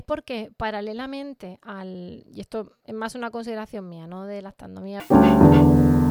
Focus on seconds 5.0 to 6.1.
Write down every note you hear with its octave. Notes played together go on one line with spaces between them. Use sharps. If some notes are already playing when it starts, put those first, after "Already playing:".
D2 D3 G3 C#4 G4
E1 E2 D3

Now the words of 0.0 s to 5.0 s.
porque paralelamente al, y esto es más una consideración mía, no de lactandomía,